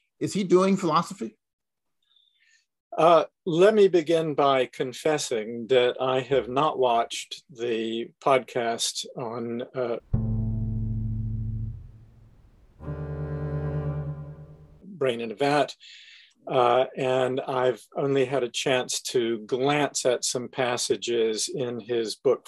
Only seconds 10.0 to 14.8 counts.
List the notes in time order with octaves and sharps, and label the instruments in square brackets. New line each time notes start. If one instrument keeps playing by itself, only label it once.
[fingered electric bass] E1 A2 C3 A3
[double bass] D#2 D3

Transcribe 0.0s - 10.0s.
Is he doing philosophy? Uh, let me begin by confessing that I have not watched the podcast on uh,